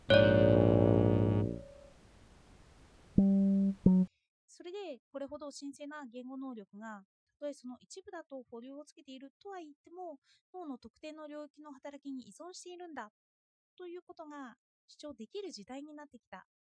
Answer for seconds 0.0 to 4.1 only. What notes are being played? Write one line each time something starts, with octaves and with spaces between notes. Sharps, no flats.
A#1 G#2 C#5 D5
G3
F#3